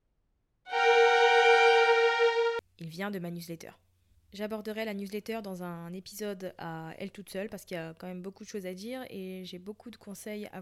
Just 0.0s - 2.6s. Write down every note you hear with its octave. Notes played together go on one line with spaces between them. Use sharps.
A#4 F#5 G5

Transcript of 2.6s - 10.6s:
il vient de ma newsletter. J'aborderai la newsletter dans un épisode à elle toute seule parce qu'il y a quand même beaucoup de choses à dire et j'ai beaucoup de conseils à